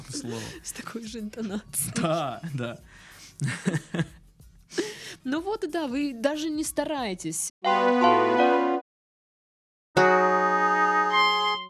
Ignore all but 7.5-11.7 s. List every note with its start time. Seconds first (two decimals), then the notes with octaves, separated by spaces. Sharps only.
7.65 G3 B3 F#4 B4 F5 G5 C6
8.01 A2 F4 F#4 F5 A5 C6
8.38 C#4 F4 D5 F#5
9.97 F#3 D#4 F#4 G#4
11.12 C6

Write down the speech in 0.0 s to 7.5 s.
в слово. С такой же интонацией. Да, да. Ну вот, да, вы даже не стараетесь